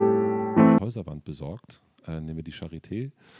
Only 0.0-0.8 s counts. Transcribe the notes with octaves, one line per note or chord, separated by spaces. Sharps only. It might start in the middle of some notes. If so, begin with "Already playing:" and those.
Already playing: A2 G3 C4 G4 A4
E3 A3 C4